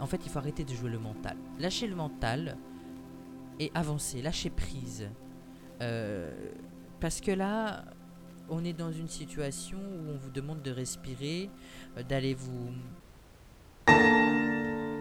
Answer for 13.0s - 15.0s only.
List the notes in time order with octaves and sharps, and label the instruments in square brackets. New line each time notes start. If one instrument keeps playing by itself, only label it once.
[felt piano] D3 A#3 [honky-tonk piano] A5 A#6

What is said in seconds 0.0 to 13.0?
En fait, il faut arrêter de jouer le mental. Lâchez le mental et avancez, lâchez prise. Euh, parce que là, on est dans une situation où on vous demande de respirer, euh, d'aller vous